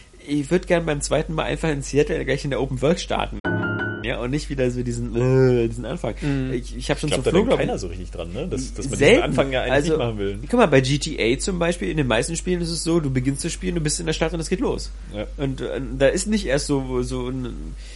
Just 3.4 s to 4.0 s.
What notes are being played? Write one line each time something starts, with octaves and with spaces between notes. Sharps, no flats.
A1 G#2 F3 F#6
F6
F#6